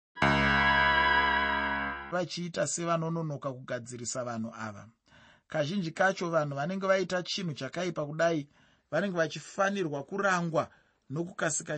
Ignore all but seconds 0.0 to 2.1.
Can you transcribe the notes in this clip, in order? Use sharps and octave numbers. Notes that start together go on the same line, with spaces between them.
C#2 B5 G#6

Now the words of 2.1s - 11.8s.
vachiita sevanononoka kugadzirisa vanhu ava. Kazhinji kacho vanhu vanenge vaita chinhu chakaipa kudai vanenge vachifanirwa kurangwa nokukasika